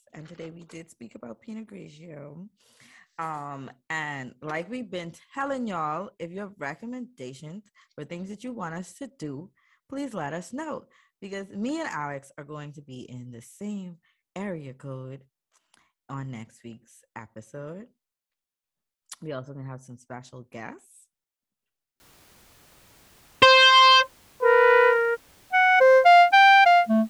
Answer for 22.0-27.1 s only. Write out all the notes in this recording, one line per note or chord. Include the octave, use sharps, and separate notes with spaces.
C5
A#4 B4
F#5
C5
F5
G5
F5
A3